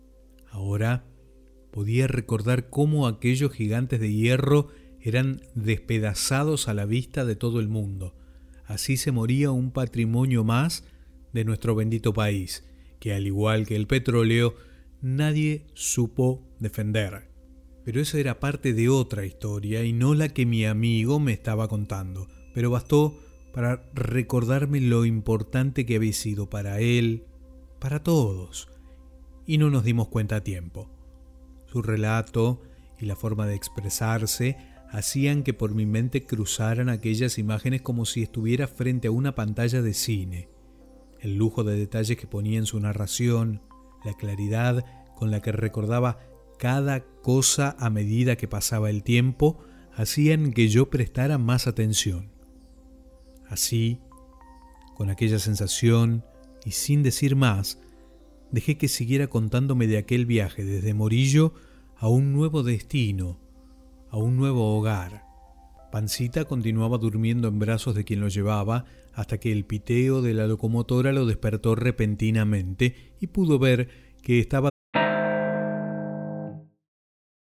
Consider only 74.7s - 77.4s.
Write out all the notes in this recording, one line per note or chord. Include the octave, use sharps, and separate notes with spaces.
G#2 D#3 C5 D5 E5 A#5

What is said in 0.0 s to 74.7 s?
Ahora podía recordar cómo aquellos gigantes de hierro eran despedazados a la vista de todo el mundo. Así se moría un patrimonio más de nuestro bendito país, que al igual que el petróleo, nadie supo defender. Pero eso era parte de otra historia y no la que mi amigo me estaba contando, pero bastó para recordarme lo importante que había sido para él, para todos, y no nos dimos cuenta a tiempo. Su relato y la forma de expresarse hacían que por mi mente cruzaran aquellas imágenes como si estuviera frente a una pantalla de cine. El lujo de detalles que ponía en su narración, la claridad con la que recordaba cada cosa a medida que pasaba el tiempo, hacían que yo prestara más atención. Así, con aquella sensación y sin decir más, dejé que siguiera contándome de aquel viaje desde Morillo a un nuevo destino, a un nuevo hogar. Pancita continuaba durmiendo en brazos de quien lo llevaba hasta que el piteo de la locomotora lo despertó repentinamente y pudo ver que estaba